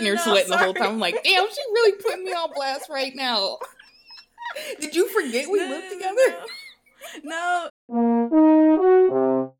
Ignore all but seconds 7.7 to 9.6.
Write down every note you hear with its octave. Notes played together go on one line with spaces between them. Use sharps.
A#3
D#4
F#4
C3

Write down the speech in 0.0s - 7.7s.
here no, sweating the whole time. I'm like, damn, she really putting me on blast right now. Did you forget we No, lived together? No, No,